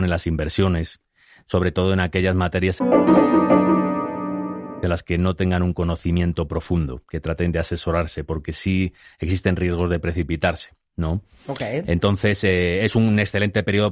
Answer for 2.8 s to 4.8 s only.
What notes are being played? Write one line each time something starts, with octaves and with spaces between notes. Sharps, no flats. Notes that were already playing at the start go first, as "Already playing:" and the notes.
Already playing: B3 C#4
D4
D#4
D4
D#4
D4
D#4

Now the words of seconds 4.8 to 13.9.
en las que no tengan un conocimiento profundo, que traten de asesorarse, porque sí existen riesgos de precipitarse, ¿no? Ok. Entonces, eh, es un excelente periodo